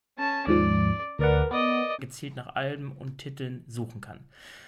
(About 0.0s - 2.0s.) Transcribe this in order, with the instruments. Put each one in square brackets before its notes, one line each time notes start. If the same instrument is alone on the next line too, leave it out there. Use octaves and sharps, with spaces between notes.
[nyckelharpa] C#4 A5
[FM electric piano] D#2 G#2 F3 [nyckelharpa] D5
[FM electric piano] D2 D5 F#5 [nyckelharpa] A#4 B4
[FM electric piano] B3 [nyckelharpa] D5 D#5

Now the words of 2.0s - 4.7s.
gezielt nach Alben und Titeln suchen kann.